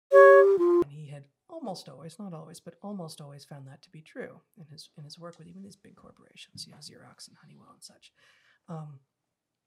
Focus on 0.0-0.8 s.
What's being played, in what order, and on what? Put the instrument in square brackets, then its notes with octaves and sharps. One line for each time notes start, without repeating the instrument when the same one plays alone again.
[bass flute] G4 [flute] C#5
[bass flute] F4